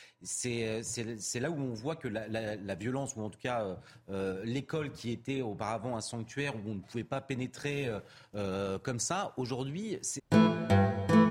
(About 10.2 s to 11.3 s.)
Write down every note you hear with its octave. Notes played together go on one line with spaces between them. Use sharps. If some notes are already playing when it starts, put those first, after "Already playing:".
E3 A3
G2
E3 A3